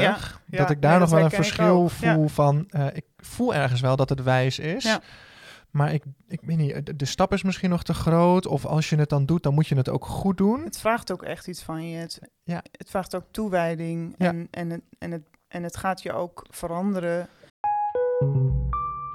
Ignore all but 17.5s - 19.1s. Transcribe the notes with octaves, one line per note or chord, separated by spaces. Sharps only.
G#5
B4
C#3
C3
A#1
D6